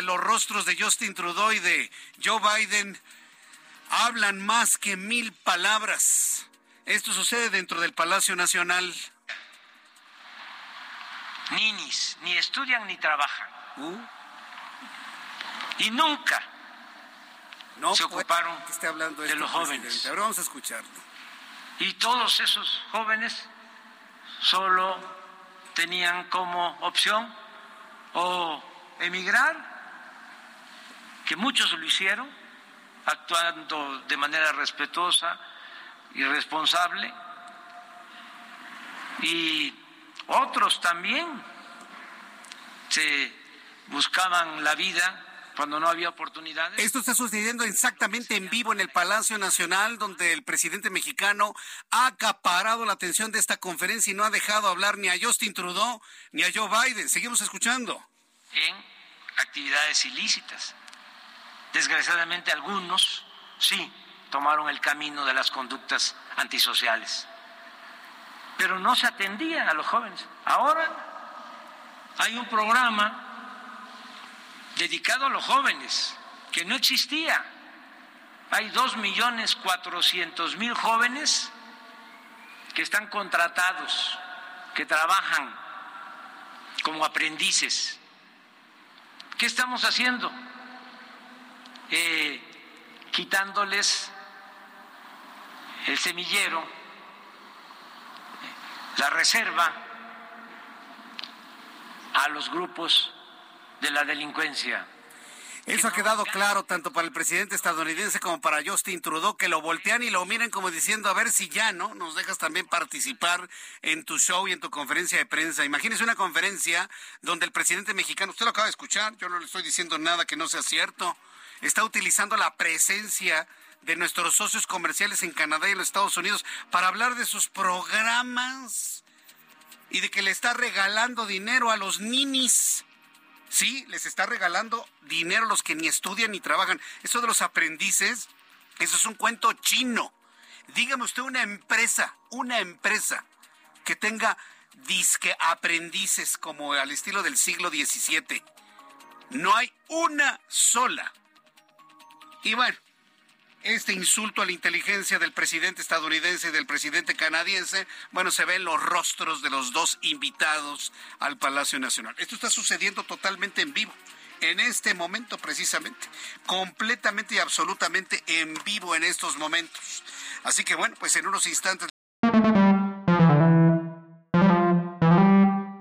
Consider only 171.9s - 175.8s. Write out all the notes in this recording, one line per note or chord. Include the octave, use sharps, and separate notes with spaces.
A#3
A3
A3
G3
F3
E3
D3
E3
F3
G3
F3
E3
F3
G3